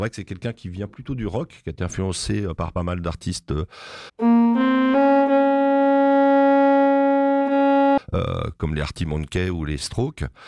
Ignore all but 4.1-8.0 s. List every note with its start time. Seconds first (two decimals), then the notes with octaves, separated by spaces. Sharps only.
4.20 A#3
4.56 C4
4.94 C#4
5.29 C#4
7.49 C#4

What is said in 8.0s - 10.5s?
comme les Artie Monkey ou les Strokes,